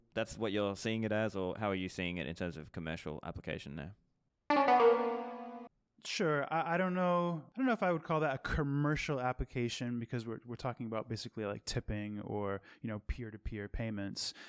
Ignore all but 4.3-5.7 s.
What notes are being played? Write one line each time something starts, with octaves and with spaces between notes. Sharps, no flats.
D4
C#4
B3
A#3